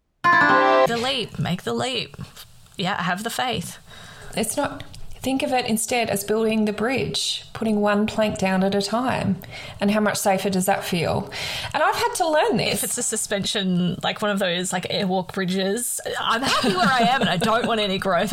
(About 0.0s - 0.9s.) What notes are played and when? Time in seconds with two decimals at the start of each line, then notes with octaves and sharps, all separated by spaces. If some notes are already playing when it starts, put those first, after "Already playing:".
0.24 F4
0.32 E4
0.41 D4
0.49 C4 G4 C5 E5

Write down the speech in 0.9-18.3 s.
the leap, make the leap. Yeah, have the faith. It's not Think of it instead as building the bridge, putting one plank down at a time. And how much safer does that feel? And I've had to learn this. If it's a suspension, like one of those like airwalk bridges, I'm happy where I am and I don't want any growth